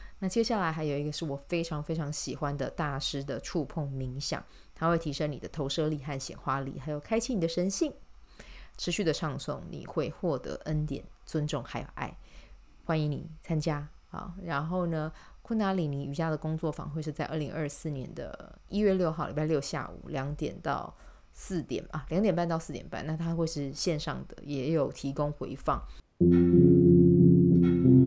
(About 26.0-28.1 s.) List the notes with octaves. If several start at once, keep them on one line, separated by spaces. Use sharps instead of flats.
F2
C#3 F3
F2
C#3 F3
F2
C3 F3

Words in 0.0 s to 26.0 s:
那接下来还有一个是我非常非常喜欢的大师的触碰冥想，它会提升你的投射力和显化力，还有开启你的神性。持续的唱诵，你会获得恩典、尊重还有爱。欢迎你参加啊！然后呢，昆达里尼瑜伽的工作坊会是在二零二四年的一月六号礼拜六下午两点到四点啊，两点半到四点半。那它会是线上的，也有提供回放。